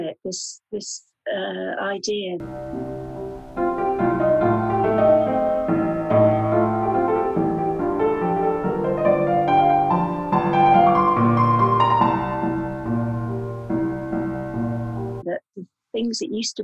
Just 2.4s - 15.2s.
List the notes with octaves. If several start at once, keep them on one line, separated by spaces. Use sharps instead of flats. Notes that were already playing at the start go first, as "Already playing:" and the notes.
Already playing: C2
C3
G3
C4 F4
G4
C2 F4
D#4
A2 F4
G4
A3
D#4
C4
A1
A2 D#4
A3 F4
G4
C4 F4
A4
G4
A1 G4
G4
G2 F4
A4
F3 G4
G4
A4
G1 A#4
C5
D#5
G1 D5
F5
G2 G5
F5
G5
F3 A5
G1 A5
G5
G5
G1 F5
D6
C6
A#2 D6
C6
G3 C6
A#5
A#5
C2 A5
C2
A#2
G3
C2
C2
A#2
G3